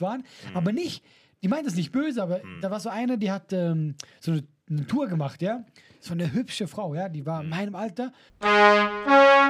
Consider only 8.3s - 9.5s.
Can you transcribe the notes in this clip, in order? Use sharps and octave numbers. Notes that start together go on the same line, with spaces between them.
G#3
C#4